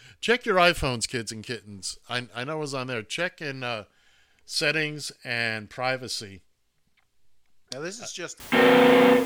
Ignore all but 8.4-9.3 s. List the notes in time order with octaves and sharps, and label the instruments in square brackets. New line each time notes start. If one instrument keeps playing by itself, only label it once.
[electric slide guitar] C4 F#4 A#4 B4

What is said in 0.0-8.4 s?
check your iPhones, kids and kittens. I, I know it was on there. Check in uh, settings and privacy. Now this is just